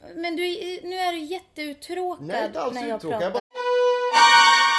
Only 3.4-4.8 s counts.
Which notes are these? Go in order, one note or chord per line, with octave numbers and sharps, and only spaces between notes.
B4
A#5 C#6 D6 F#6 G6 A#6